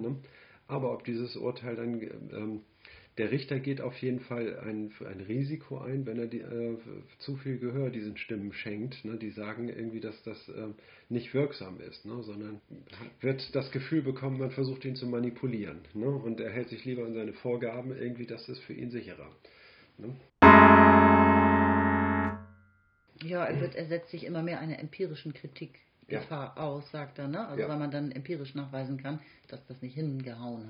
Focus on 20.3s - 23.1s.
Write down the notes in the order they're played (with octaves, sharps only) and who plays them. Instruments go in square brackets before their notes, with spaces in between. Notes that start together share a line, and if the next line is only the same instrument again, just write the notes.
[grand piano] F#2 G#3 A3 B5 C6